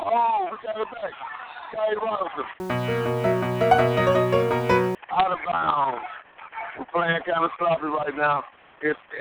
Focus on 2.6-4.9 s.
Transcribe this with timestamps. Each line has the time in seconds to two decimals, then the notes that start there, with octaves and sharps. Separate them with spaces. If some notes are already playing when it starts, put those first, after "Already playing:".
Already playing: F#3
2.70 B2
2.88 A#3
3.05 B2
3.24 F#3 E5
3.42 B2
3.60 A#3 E5
3.71 F#5
3.78 B2 E5
3.97 F#3 D#5
4.07 C#5
4.14 B2 D#5
4.32 A#3 C#5
4.50 B2 A#4
4.69 F#3 B4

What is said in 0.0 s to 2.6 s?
Oh, we got it back. Sky Robinson.